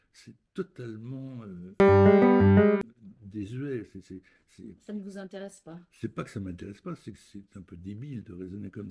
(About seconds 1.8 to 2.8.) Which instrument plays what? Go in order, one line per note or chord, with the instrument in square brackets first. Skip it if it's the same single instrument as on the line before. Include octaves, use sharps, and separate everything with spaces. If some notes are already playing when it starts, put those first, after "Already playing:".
Already playing: [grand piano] G3
[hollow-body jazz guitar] G2
G#3
B3
G2
G#3